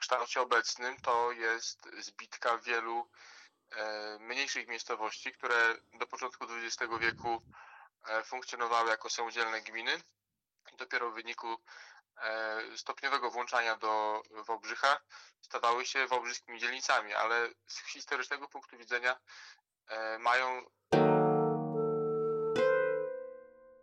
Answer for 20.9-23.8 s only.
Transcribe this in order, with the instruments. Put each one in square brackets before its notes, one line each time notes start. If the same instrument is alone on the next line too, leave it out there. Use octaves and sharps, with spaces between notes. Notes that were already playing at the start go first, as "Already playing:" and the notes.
[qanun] D#3 F#3 A#3 [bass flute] A4
[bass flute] A4
[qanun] B4 C5